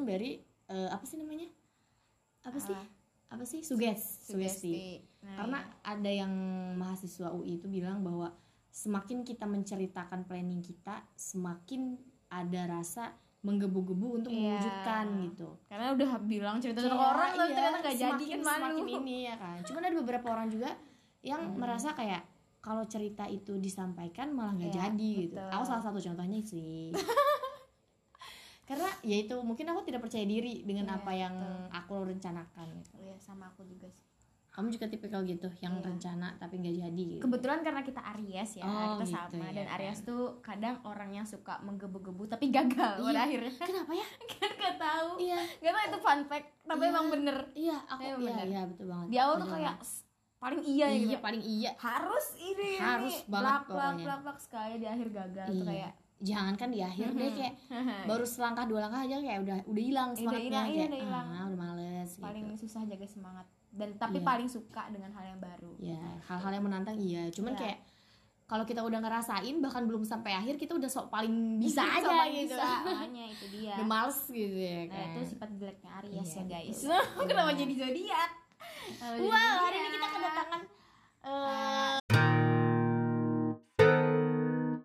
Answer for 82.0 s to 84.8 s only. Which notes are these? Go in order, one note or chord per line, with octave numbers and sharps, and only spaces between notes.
A#2 D#3
D#3 B3 A4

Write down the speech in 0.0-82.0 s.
dari eh, apa sih namanya? Apa sih? Apa sih? Suges, sugesti. Nah, Karena iya. ada yang mahasiswa UI itu bilang bahwa semakin kita menceritakan planning kita, semakin ada rasa menggebu-gebu untuk Iya. mewujudkan gitu. karena udah bilang cerita ke Kayak, orang tapi iya, ternyata nggak jadi semakin- kan malu. Semakin ini ya kan. Cuman ada beberapa orang juga yang merasa kayak kalau cerita itu disampaikan malah nggak Iya, jadi gitu. betul. Aku salah satu contohnya sih. Karena ya itu mungkin aku tidak percaya diri dengan Iya, apa yang betul. aku rencanakan gitu. Iya sama aku juga sih. kamu juga tipikal gitu yang Iya. rencana tapi nggak jadi gitu. kebetulan karena kita Aries ya Oh, kita gitu sama ya. dan Aries tuh kadang orang yang suka menggebu-gebu tapi gagal pada Iya. akhirnya kenapa ya kan gak tahu iya gak tahu itu fun fact tapi Iya. emang bener iya aku Iya, iya bener. iya betul banget di awal tuh kayak paling iya, iya, gitu paling iya harus ini Harus ini. banget plak pokoknya. plak plak sekali di akhir gagal tuh iya. kayak jangan kan di akhir deh kayak baru selangkah dua langkah aja kayak udah udah hilang Udah semangatnya hilang, iya, kayak udah hilang. ah udah males paling gitu. susah jaga semangat. Dan tapi Iya. paling suka dengan hal yang baru. Ya hal-hal yang menantang iya. Cuman Iya. kayak kalau kita udah ngerasain bahkan belum sampai akhir kita udah sok paling bisa aja gitu. bisa. Makanya itu dia. Udah males gitu ya nah kan. itu sifat jeleknya Aries Iya, ya guys. Betul. kenapa jadi zodiak? Wow hari ini kita kedatangan eh